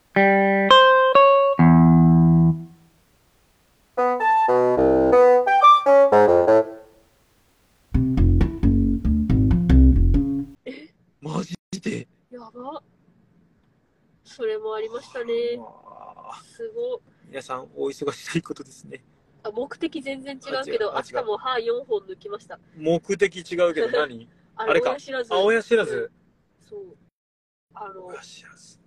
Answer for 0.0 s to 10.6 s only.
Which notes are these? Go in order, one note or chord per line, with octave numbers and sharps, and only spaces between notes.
G3
C5
C#5
E2
B3
A5
B2
C2
B3
G5
D6
C#4
G#2
F2
A2
C3
F1
E4
F#1
D2
G#1
F3
C2
F1
C#3